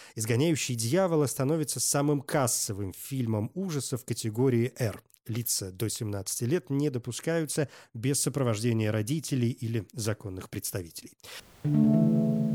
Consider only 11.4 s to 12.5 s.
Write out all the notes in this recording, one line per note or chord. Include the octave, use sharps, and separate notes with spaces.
D3
A3
C#3
E3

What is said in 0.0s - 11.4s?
«Изгоняющий дьявола» становится самым кассовым фильмом ужасов категории «Р». Лица до 17 лет не допускаются без сопровождения родителей или законных представителей.